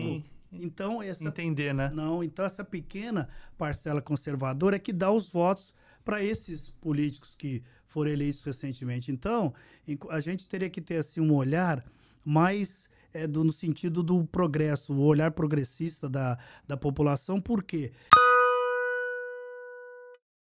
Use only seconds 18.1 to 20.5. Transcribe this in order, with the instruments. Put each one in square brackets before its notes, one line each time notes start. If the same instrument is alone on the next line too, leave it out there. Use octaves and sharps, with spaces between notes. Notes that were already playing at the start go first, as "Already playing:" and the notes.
[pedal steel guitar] B4 D#6